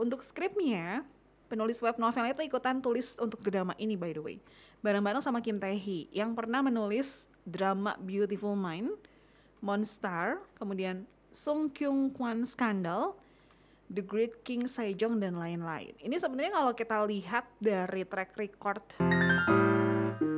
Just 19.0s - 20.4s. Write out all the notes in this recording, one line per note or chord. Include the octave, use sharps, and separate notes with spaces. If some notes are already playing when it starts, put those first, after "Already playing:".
Already playing: F2 C3 F3
A#6
A6
G6
F6
A2 G3 D#6
D#3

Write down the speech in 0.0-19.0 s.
Untuk skripnya, penulis web novel itu ikutan tulis untuk drama ini by the way. Bareng-bareng sama Kim Tae Hee yang pernah menulis drama Beautiful Mind, Monster, kemudian Sung Kyung Kwan Scandal, The Great King Sejong dan lain-lain. Ini sebenarnya kalau kita lihat dari track record